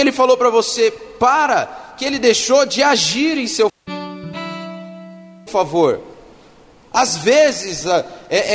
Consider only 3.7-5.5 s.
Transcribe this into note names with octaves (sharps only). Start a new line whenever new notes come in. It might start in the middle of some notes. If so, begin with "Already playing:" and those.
F#3 D4
E3
F#3 E4